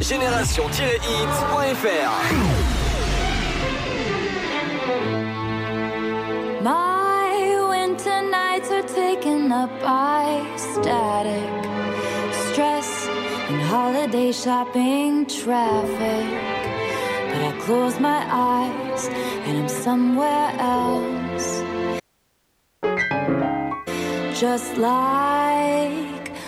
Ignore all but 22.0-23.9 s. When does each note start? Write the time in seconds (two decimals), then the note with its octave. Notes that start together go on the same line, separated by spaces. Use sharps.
22.83 F#3 G#4 D#6
22.97 G6 B6 C7
23.11 G1 C#3 D5 G#5 D#7
23.27 C#3 E3 C4 C#4
23.40 C#2 D#4 F5 G5
23.71 C#6